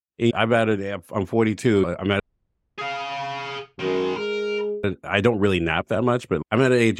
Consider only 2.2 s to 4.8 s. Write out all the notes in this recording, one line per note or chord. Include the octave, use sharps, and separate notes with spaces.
G#4 F5
F#2 D#3 G#3
G#3 A#4